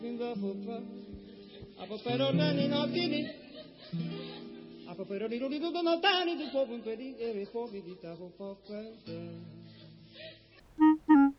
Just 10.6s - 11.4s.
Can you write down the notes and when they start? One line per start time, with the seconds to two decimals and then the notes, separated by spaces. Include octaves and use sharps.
10.80 D#4
11.09 D#4
11.15 C#4